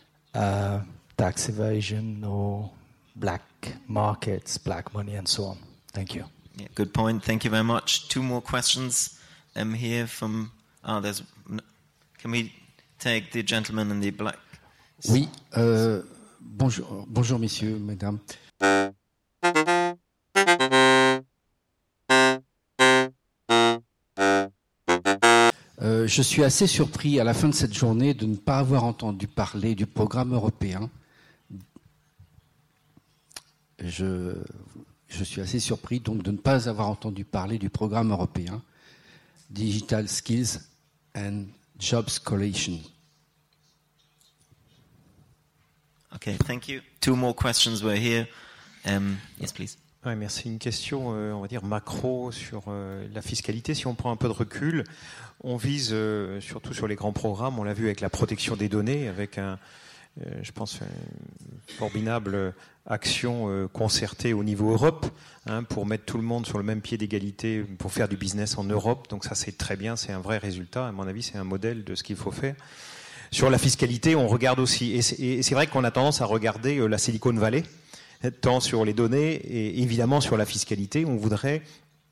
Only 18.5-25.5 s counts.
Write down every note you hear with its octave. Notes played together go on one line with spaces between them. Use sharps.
G2
F3
D#3
F3
G3
F3
C3
C3
C3
C3
A#2
G2
F2
G2
A#2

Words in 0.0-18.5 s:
uh, tax evasion or black markets, black money, and so on? Thank you. Yeah, good point. Thank you very much. Two more questions um, here from. Ah, there's. Can we take the gentleman in the black? Oui, euh, bonjour, bonjour messieurs, mesdames.